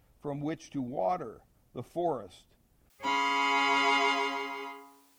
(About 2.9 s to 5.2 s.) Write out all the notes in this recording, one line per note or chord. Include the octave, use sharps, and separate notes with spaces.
C#4 G#4 F5 B5 C6